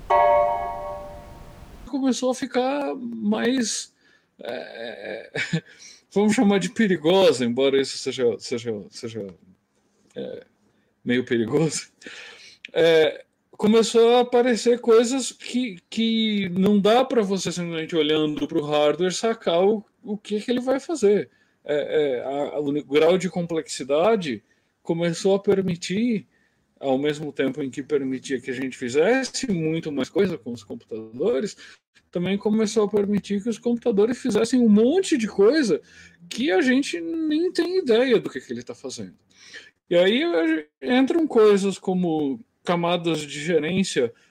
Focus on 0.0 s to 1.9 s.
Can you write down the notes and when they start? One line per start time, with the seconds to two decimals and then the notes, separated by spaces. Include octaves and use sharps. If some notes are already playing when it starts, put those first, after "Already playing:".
0.10 D5 F5 G5 A#5 C#6